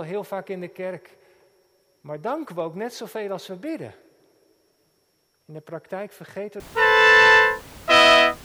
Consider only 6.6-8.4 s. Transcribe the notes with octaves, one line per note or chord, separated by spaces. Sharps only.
A4 B4 C5 A5
B3 E4 D#5 E5